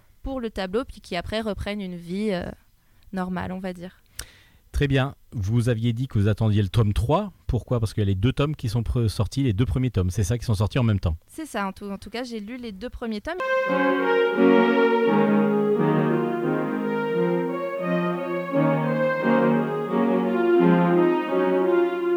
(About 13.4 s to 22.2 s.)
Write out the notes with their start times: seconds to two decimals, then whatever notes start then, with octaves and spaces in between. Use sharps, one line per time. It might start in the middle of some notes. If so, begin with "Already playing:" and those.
Already playing: C5
13.68 F#3 C#4
14.02 A#4
14.36 F#3 A#3 C#4 A#4
15.06 D#3 G#3 C#4
15.40 G#4
15.75 D#3 F#3 A#3
16.10 F4
16.44 D#3 G#3 C4
16.79 A#4
17.13 F3 C4
17.48 C#5
17.82 F3 C4 D#5
18.17 C#5
18.51 D#3 A#3 C#4
18.86 C5
19.20 D#3 F#3 A#3 C#4
19.54 G#4
19.89 F#3 A#3 C#4
20.24 F4
20.58 F3 G#3 C4
20.93 D#4
21.27 F#3 C#4
21.62 F4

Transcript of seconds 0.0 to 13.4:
pour le tableau, puis qui après reprennent une vie euh, normale, on va dire. Très bien. Vous aviez dit que vous attendiez le tome 3. Pourquoi? Parce qu'il y a les deux tomes qui sont sortis, les deux premiers tomes. C'est ça qui sont sortis en même temps. C'est ça, en tout, en tout cas j'ai lu les deux premiers tomes.